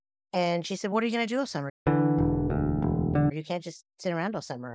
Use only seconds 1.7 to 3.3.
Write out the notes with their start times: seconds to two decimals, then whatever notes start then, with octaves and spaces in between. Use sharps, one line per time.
1.87 D3 E3
2.18 E1
2.50 D2
2.82 E1
3.15 D3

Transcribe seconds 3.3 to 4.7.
You can't just sit around all summer.